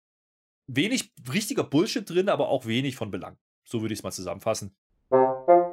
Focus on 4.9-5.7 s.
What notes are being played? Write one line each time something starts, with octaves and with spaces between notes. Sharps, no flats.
C3
F3